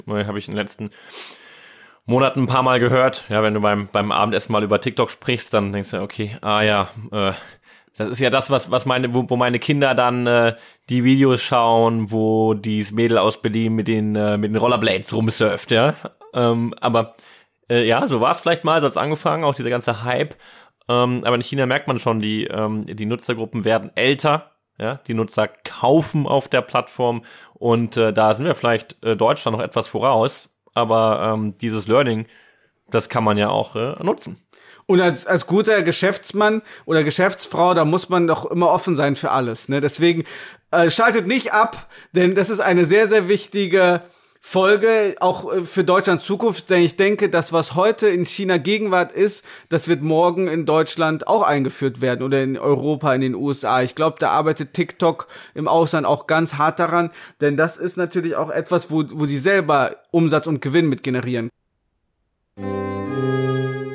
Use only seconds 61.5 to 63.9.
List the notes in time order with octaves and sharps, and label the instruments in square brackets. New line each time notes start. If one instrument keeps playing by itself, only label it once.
[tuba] G2 [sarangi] C4
[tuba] C3 [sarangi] G#4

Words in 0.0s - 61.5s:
Habe ich in den letzten Monaten ein paar Mal gehört. Ja, wenn du beim, beim Abendessen mal über TikTok sprichst, dann denkst du, okay, ah ja, äh, das ist ja das, was, was meine, wo, wo meine Kinder dann äh, die Videos schauen, wo dieses Mädel aus Berlin mit den, äh, mit den Rollerblades rumsurft, ja. Ähm, aber äh, ja, so war es vielleicht mal, so hat's angefangen, auch dieser ganze Hype. Ähm, aber in China merkt man schon, die, ähm, die Nutzergruppen werden älter, ja, die Nutzer kaufen auf der Plattform und äh, da sind wir vielleicht äh, Deutschland noch etwas voraus, aber ähm, dieses Learning, das kann man ja auch äh, nutzen. Und als, als guter Geschäftsmann oder Geschäftsfrau, da muss man doch immer offen sein für alles. Ne? Deswegen äh, schaltet nicht ab, denn das ist eine sehr, sehr wichtige Folge, auch äh, für Deutschlands Zukunft, denn ich denke, das, was heute in China Gegenwart ist, das wird morgen in Deutschland auch eingeführt werden oder in Europa, in den USA. Ich glaube, da arbeitet TikTok im Ausland auch ganz hart daran, denn das ist natürlich auch etwas, wo, wo sie selber Umsatz und Gewinn mit generieren